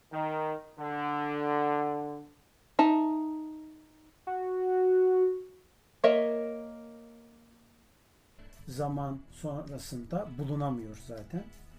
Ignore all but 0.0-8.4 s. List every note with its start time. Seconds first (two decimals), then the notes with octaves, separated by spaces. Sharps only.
0.12 D#3
0.79 D3
2.79 D#4 E5 A5
4.27 F#4
6.04 A#3 A#4 C#5 D#5 E5